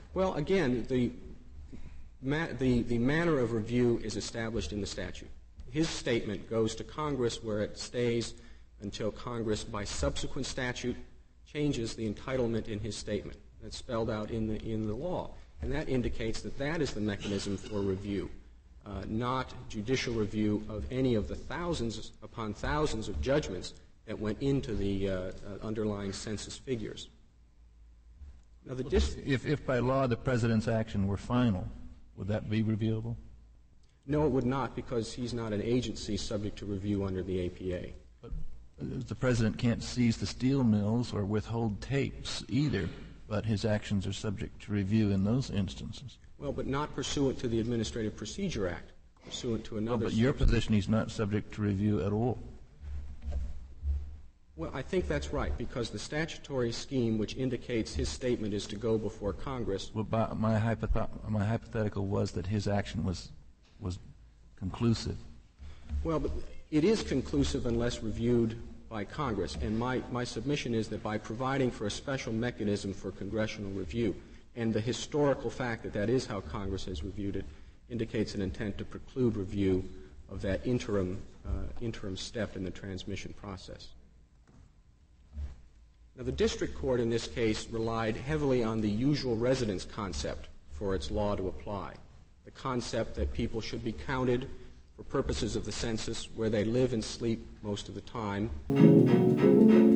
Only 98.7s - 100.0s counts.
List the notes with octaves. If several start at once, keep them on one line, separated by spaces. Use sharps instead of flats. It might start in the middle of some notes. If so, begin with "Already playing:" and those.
Already playing: C#3
E3 G#3 C#4
B2
F#3 A#3
D3
G3 C4 F4 G#4
A3
C#4 F4